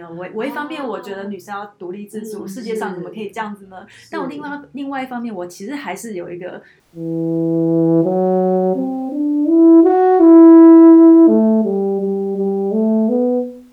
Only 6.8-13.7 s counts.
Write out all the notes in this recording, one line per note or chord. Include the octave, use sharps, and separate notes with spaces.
E3
F#3
C4
D4
E4
F#4
E4
A3
G3
G3
G3
A3
B3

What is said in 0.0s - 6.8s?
我我一方面我觉得女生要独立自主，嗯世界上怎么可以这样子呢？但我另外另外一方面，我其实还是有一个